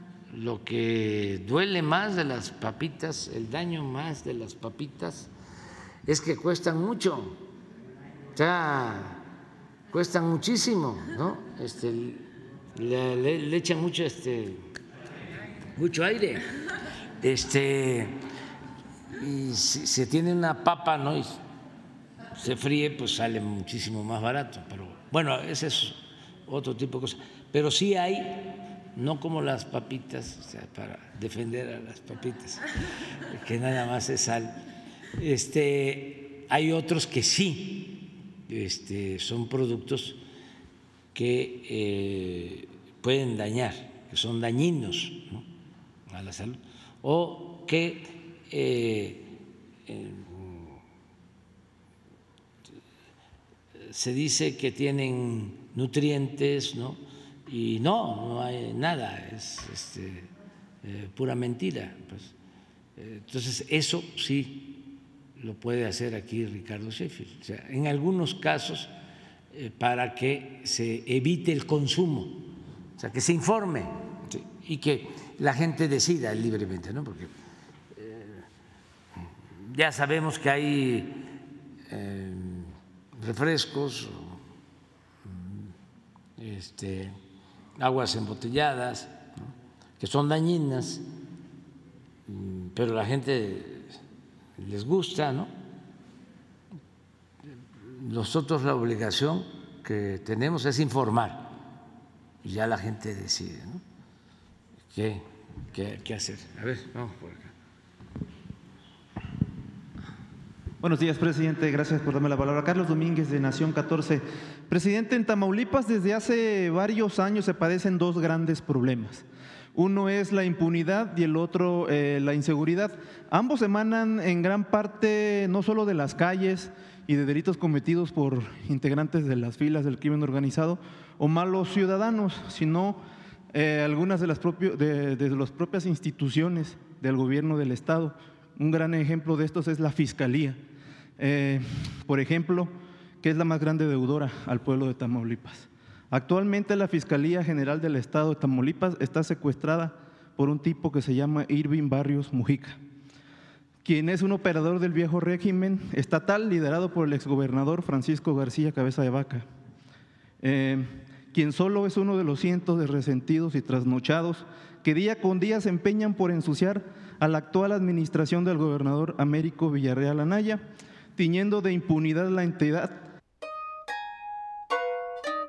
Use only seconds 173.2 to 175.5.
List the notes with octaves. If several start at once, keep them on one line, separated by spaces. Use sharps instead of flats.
D#5
G#5 A#5
B4 F5 A#5 C#6
D#4 D5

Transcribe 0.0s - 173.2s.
lo que duele más de las papitas, el daño más de las papitas es que cuestan mucho, o sea, cuestan muchísimo, ¿no? Este, le, echan mucho, este, mucho aire, este, y si se tiene una papa, ¿no? Se fríe, pues sale muchísimo más barato. Pero bueno, ese es otro tipo de cosas. Pero sí hay no como las papitas, o sea, para defender a las papitas, que nada más es sal. Este, hay otros que sí, este, son productos que eh, pueden dañar, que son dañinos a la salud, o que eh, se dice que tienen nutrientes, ¿no? Y no, no hay nada, es este, eh, pura mentira. Pues. Entonces, eso sí lo puede hacer aquí Ricardo Sheffield. O sea, en algunos casos, eh, para que se evite el consumo, o sea, que se informe y que la gente decida libremente, ¿no? Porque eh, ya sabemos que hay refrescos, este, aguas embotelladas, que son dañinas, pero la gente les gusta, ¿no? Nosotros la obligación que tenemos es informar y ya la gente decide, ¿no? ¿Qué, qué, qué hacer? A ver, vamos por acá. Buenos días, presidente. Gracias por darme la palabra. Carlos Domínguez, de Nación 14. Presidente, en Tamaulipas desde hace varios años se padecen dos grandes problemas. Uno es la impunidad y el otro eh, la inseguridad. Ambos emanan en gran parte no solo de las calles y de delitos cometidos por integrantes de las filas del crimen organizado o malos ciudadanos, sino eh, algunas de las, de, de las propias instituciones del gobierno del Estado. Un gran ejemplo de estos es la Fiscalía eh, por ejemplo, que es la más grande deudora al pueblo de Tamaulipas. Actualmente la Fiscalía General del Estado de Tamaulipas está secuestrada por un tipo que se llama Irving Barrios Mujica, quien es un operador del viejo régimen estatal liderado por el exgobernador Francisco García Cabeza de Vaca, eh, quien solo es uno de los cientos de resentidos y trasnochados que día con día se empeñan por ensuciar a la actual administración del gobernador Américo Villarreal Anaya tiñendo de impunidad la entidad